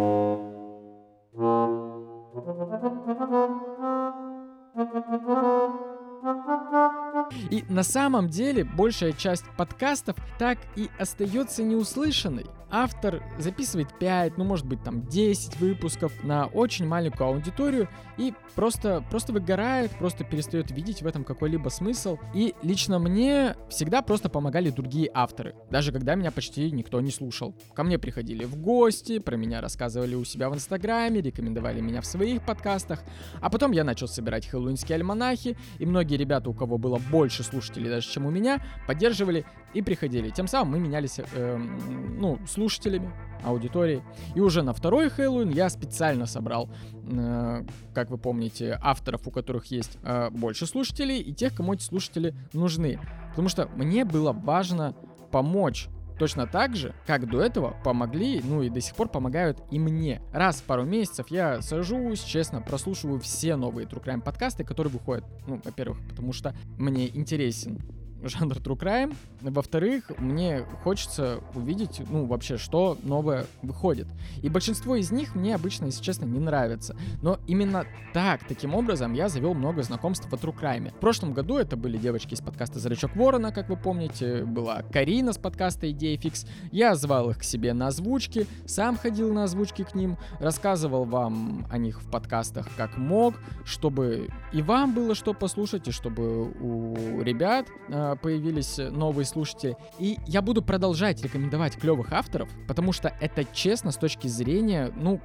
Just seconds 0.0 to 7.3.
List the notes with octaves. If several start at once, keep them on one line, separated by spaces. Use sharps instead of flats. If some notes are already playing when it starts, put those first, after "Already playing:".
Already playing: G#2
A#2
B2
F3
F3
A3
B3
A#3
C4
B3
C4
A#3
A#3
A#3
B3
C4
B3
C4
D4
D4
D4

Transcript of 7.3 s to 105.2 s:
И на самом деле большая часть подкастов так и остается неуслышанной. Автор записывает 5, ну, может быть, там 10 выпусков на на очень маленькую аудиторию и просто, просто выгорает, просто перестает видеть в этом какой-либо смысл. И лично мне всегда просто помогали другие авторы, даже когда меня почти никто не слушал. Ко мне приходили в гости, про меня рассказывали у себя в Инстаграме, рекомендовали меня в своих подкастах, а потом я начал собирать хэллоуинские альманахи, и многие ребята, у кого было больше слушателей даже, чем у меня, поддерживали и приходили. Тем самым мы менялись, э, ну, слушателями, аудиторией. И уже на второй Хэллоуин я специально собрал, э, как вы помните, авторов, у которых есть э, больше слушателей, и тех, кому эти слушатели нужны. Потому что мне было важно помочь Точно так же, как до этого помогли, ну и до сих пор помогают и мне. Раз в пару месяцев я сажусь, честно, прослушиваю все новые True Crime подкасты, которые выходят. Ну, во-первых, потому что мне интересен жанр true crime. Во-вторых, мне хочется увидеть, ну, вообще, что новое выходит. И большинство из них мне обычно, если честно, не нравится. Но именно так, таким образом, я завел много знакомств в true crime. В прошлом году это были девочки из подкаста «Зрачок Ворона», как вы помните, была Карина с подкаста «Идея фикс». Я звал их к себе на озвучки, сам ходил на озвучки к ним, рассказывал вам о них в подкастах как мог, чтобы и вам было что послушать, и чтобы у ребят э, появились новые слушатели. И я буду продолжать рекомендовать клевых авторов, потому что это честно с точки зрения, ну,